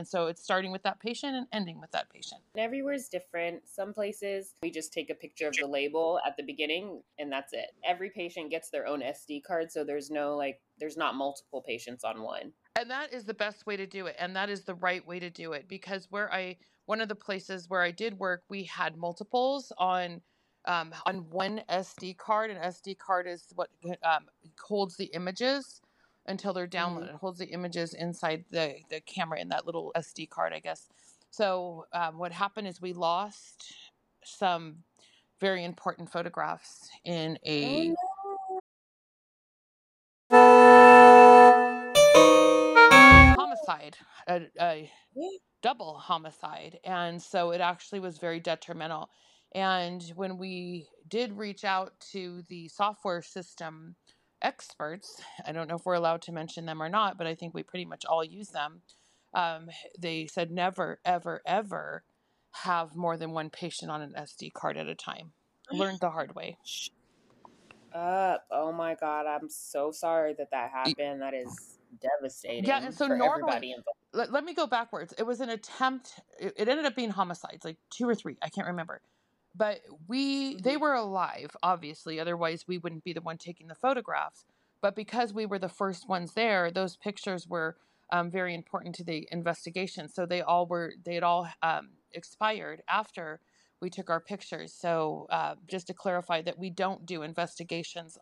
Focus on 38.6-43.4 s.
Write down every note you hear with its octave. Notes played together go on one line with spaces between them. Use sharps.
B3 A4
D5
D#4 B4 C5 C#6
A#4
C4 C#5
A#1 D#2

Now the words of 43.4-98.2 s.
homicide, a, a double homicide, and so it actually was very detrimental. And when we did reach out to the software system experts, I don't know if we're allowed to mention them or not, but I think we pretty much all use them um, they said never, ever, ever have more than one patient on an SD card at a time. Learned the hard way. Up. Oh my God. I'm so sorry that that happened. That is devastating. Yeah. And so normally, let, let, me go backwards. It was an attempt. It, it, ended up being homicides, like two or three. I can't remember. But we, they mm-hmm. were alive, obviously. Otherwise, we wouldn't be the one taking the photographs. But because we were the first ones there, those pictures were um, very important to the investigation. So they all were they had all um, expired after we took our pictures. So uh, just to clarify that we don't do investigations